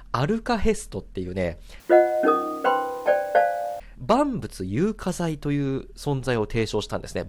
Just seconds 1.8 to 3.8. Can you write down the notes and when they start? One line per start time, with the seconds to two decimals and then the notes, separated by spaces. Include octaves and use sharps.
1.89 F4 C5 D#5 F#5
2.23 C#4 D#4 A#4 D#6
2.64 B4 C5 G5 B5 C6
3.06 C5 D5 G5 A5
3.35 C5 D5 F5 G#5 A5